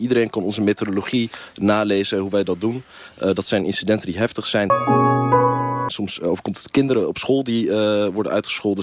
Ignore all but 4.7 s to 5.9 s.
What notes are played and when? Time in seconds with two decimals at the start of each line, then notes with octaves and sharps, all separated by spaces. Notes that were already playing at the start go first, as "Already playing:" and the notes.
Already playing: B2 A#3 C#5 C#6 D#6
4.87 B2 A#3 C#4 G#4 G#5
5.32 B4 B5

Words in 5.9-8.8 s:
Soms overkomt het kinderen op school die worden uitgescholden.